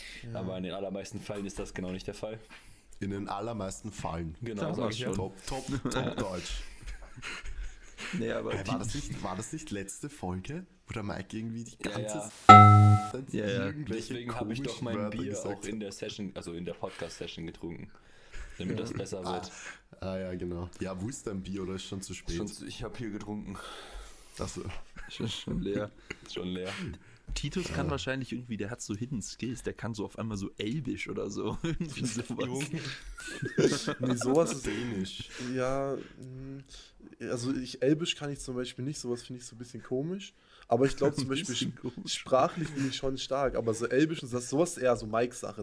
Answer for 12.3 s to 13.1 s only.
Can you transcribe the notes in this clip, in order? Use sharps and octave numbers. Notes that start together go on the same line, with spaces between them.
G#2 F#5 E6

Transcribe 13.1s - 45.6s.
Zeit Ja, ja. irgendwelche Deswegen habe ich doch mein Wörter Bier gesagt auch in der Session, also in der Podcast-Session getrunken. Damit das besser Ah, wird. ah, ja, genau. Ja, wo ist dein Bier oder ist schon zu spät? Schon, ich habe hier getrunken. Achso. schon, schon leer. Ist schon leer. Titus kann wahrscheinlich irgendwie, der hat so Hidden Skills, der kann so auf einmal so elbisch oder so. Irgendwie sowas. Nee, sowas ist. Dänisch. Ja, mh, also ich Elbisch kann ich zum Beispiel nicht, sowas finde ich so ein bisschen komisch. Aber ich glaube zum Beispiel sprachlich bin ich schon stark, aber so Elbisch und das sowas eher so Mikes Sache.